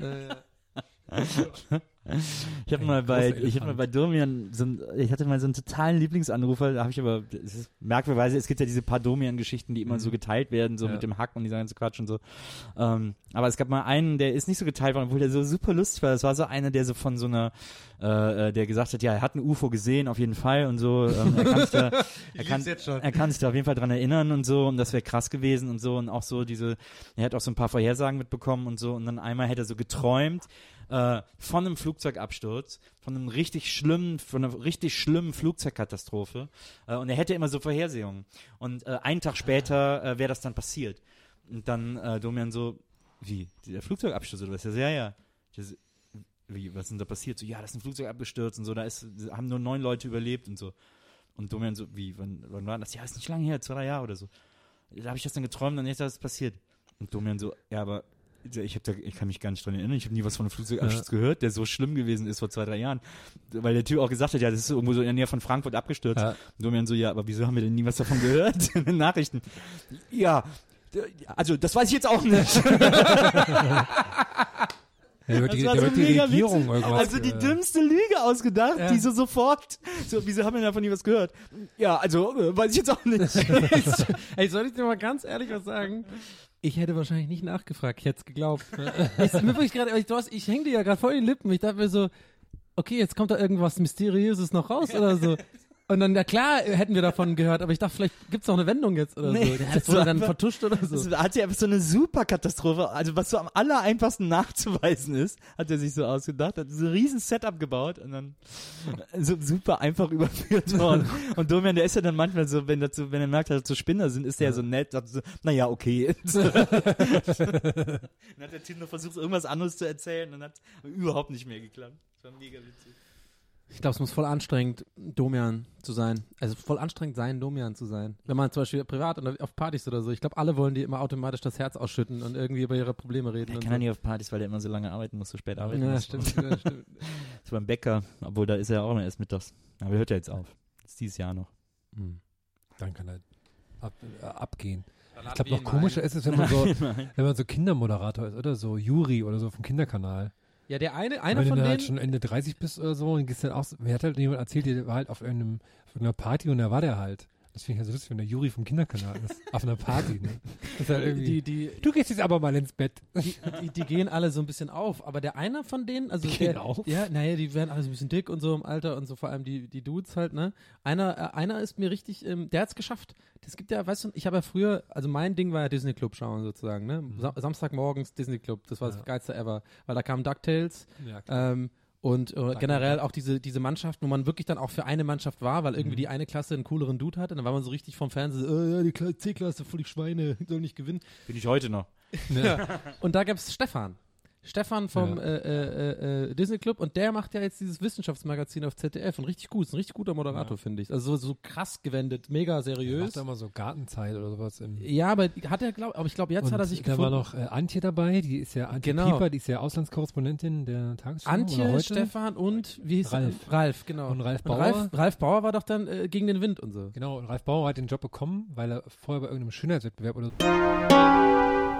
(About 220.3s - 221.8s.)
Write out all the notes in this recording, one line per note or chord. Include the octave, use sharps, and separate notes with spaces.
F3 D#4 F4 D#5
C#4 G4 B4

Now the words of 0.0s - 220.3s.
Äh, Ich habe mal bei, ich habe mal bei Domian so ein, ich hatte mal so einen totalen Lieblingsanrufer, da habe ich aber, es ist merkwürdigerweise, es gibt ja diese paar Domian-Geschichten, die immer so geteilt werden, so Ja. mit dem Hack und dieser ganze Quatsch und so. Ähm, aber es gab mal einen, der ist nicht so geteilt worden, obwohl der so super lustig war. Das war so einer, der so von so einer, äh, äh, der gesagt hat, ja, er hat ein UFO gesehen, auf jeden Fall und so. Ähm, er kann sich da, er kann, er kann sich da auf jeden Fall dran erinnern und so und das wäre krass gewesen und so und auch so diese, er hat auch so ein paar Vorhersagen mitbekommen und so und dann einmal hätte er so geträumt äh, von einem Flugzeugabsturz, von einem richtig schlimmen, von einer richtig schlimmen Flugzeugkatastrophe äh, und er hätte immer so Vorhersehungen und äh, einen Tag später äh, wäre das dann passiert und dann äh, Domian so, wie, der Flugzeugabsturz oder was? Ja, ja, ja. Das, wie, was ist denn da passiert? So, ja, da ist ein Flugzeug abgestürzt und so, da ist, haben nur neun Leute überlebt und so. Und Domian so, wie, wann, wann war das? Ja, ist nicht lange her, zwei, drei Jahre oder so. Da habe ich das dann geträumt, dann ist das passiert. Und Domian so, ja, aber ich hab da, ich kann mich gar nicht dran erinnern, ich habe nie was von einem Flugzeugabsturz gehört, der so schlimm gewesen ist vor zwei, drei Jahren. Weil der Typ auch gesagt hat, ja, das ist irgendwo so in der Nähe von Frankfurt abgestürzt. Ja. Und Domian so, ja, aber wieso haben wir denn nie was davon gehört in den Nachrichten? Ja, also das weiß ich jetzt auch nicht. Wird die, Das war da so die Regierung witzig. irgendwas. Also die dümmste Lüge ausgedacht, Ja. die so sofort, so, wieso haben wir davon nie was gehört? Ja, also, äh, weiß ich jetzt auch nicht. Ey, soll ich dir mal ganz ehrlich was sagen? Ich hätte wahrscheinlich nicht nachgefragt, ich hätte es geglaubt. ich, gerade, ich, ich häng dir ja gerade voll in die Lippen. Ich dachte mir so, okay, jetzt kommt da irgendwas Mysteriöses noch raus oder so. Und dann, ja klar, hätten wir davon gehört, aber ich dachte, vielleicht gibt's noch eine Wendung jetzt oder Nee, so. Das hat wurde dann einfach- vertuscht oder so. Das hat ja einfach so eine super Katastrophe, also was so am aller einfachsten nachzuweisen ist, hat er sich so ausgedacht, hat so ein riesen Setup gebaut und dann so super einfach überführt worden. Und Domian, der ist ja dann manchmal so, wenn dazu, wenn er merkt, dass das so Spinner sind, ist der ja so nett, sagt so, naja, okay. dann hat der Typ noch versucht, irgendwas anderes zu erzählen und hat überhaupt nicht mehr geklappt. Das war mega witzig. Ich glaube, es muss voll anstrengend, Domian zu sein. Also voll anstrengend sein, Domian zu sein. Wenn man zum Beispiel privat oder auf Partys oder so, ich glaube, alle wollen die immer automatisch das Herz ausschütten und irgendwie über ihre Probleme reden. Und kann so. ja nicht auf Partys, weil der immer so lange arbeiten muss, so spät arbeiten Ja, muss. stimmt, ja, stimmt. War beim Bäcker, obwohl da ist er ja auch immer erst mittags. Aber hört ja jetzt auf. Ist dieses Jahr noch. Hm. Dann kann er ab, äh, abgehen. Ich glaube, noch komischer ein. ist es, wenn man so, wenn man so Kindermoderator ist, oder so Juri oder so vom Kinderkanal. Ja, der eine, einer wenn von du dann denen, halt schon Ende 30 bist oder so, dann gehst du dann auch, mir hat halt jemand erzählt, der war halt auf einem, auf einer Party und da war der halt. Das finde ich ja so lustig, wenn der Juri vom Kinderkanal ist. Auf einer Party, ne? Das ist halt irgendwie, die, die, du gehst jetzt aber mal ins Bett. die, die, die gehen alle so ein bisschen auf, aber der einer von denen, also Die der, auf? ja, naja, die werden alle so ein bisschen dick und so im Alter und so, vor allem die, die Dudes halt, ne? Einer, äh, einer ist mir richtig, ähm, der hat's geschafft. Das gibt ja, weißt du, ich habe ja früher, also mein Ding war ja Disney Club schauen sozusagen, ne? Sa Samstagmorgens Disney Club, das war das Mhm. Ja. geilste ever, weil da kam DuckTales, Ja, ähm, und äh, generell auch diese diese Mannschaft, wo man wirklich dann auch für eine Mannschaft war, weil Mhm. irgendwie die eine Klasse einen cooleren Dude hatte, dann war man so richtig vom Fernseher, so, äh, ja, die Kla- C-Klasse, voll die Schweine, soll nicht gewinnen. Bin ich heute noch. Und da gab's Stefan. Stefan vom Ja. äh, äh, äh, Disney Club und der macht ja jetzt dieses Wissenschaftsmagazin auf ZDF und richtig gut, ist ein richtig guter Moderator, finde ich. Also so, so krass gewendet, mega Er seriös. macht da immer so Gartenzeit oder sowas im Ja, aber hat er glaub, aber ich glaube jetzt und hat er sich da war gefunden. noch äh, Antje dabei, die ist ja Antje Genau. Pieper, die ist ja Auslandskorrespondentin der Tagesschau. Antje. Stefan und wie hieß Ralf. Er? Ralf, genau. Und Ralf Bauer. Ralf, Ralf Bauer war doch dann äh, gegen den Wind und so. Genau, und Ralf Bauer hat den Job bekommen, weil er vorher bei irgendeinem Schönheitswettbewerb oder